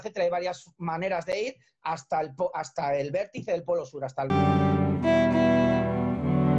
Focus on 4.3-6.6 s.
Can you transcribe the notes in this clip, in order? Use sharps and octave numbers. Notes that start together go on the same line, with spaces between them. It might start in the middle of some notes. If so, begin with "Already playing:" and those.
Already playing: F#2 D3 G3 G4
E2 B2 G3 E4
E4
E2 D3 F#3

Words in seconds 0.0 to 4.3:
etcétera. Hay varias maneras de ir hasta el, hasta el vértice del Polo Sur, hasta el